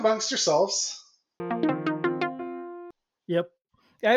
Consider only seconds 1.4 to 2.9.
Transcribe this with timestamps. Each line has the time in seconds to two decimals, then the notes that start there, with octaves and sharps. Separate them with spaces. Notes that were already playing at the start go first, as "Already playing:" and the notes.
Already playing: F3 A#4
1.51 A#3
1.63 D#4
1.69 D#3 C4
1.86 D#4
2.04 C4 F4
2.21 F4
2.39 F4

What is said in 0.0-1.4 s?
amongst yourselves.